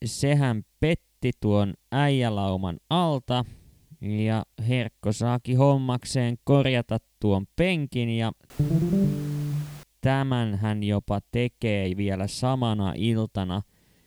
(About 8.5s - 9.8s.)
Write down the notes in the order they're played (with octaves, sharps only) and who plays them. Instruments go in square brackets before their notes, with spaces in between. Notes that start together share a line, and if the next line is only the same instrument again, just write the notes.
[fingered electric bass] D3
E3
F3
G3
D3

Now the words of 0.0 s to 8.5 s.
sehän petti tuon äijälauman alta. Ja Herkko saakin hommakseen korjata tuon penkin ja